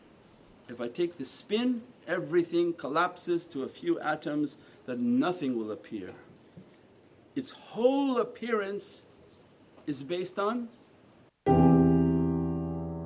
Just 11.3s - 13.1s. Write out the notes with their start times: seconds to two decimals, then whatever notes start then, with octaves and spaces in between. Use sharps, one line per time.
11.46 E2 C3 E3 G4